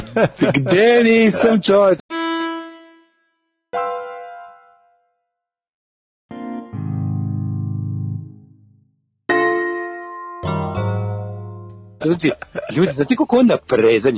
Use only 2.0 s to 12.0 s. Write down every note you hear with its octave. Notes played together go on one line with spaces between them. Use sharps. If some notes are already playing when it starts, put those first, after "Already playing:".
E4
B4 F5 G5 C6 E6
A#3 C4 D4 F4
G#2 C3 D#3
F4 A4 A#6
F#2 D#3 G3
G#2 F#3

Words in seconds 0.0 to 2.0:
Gde nisam čovječ?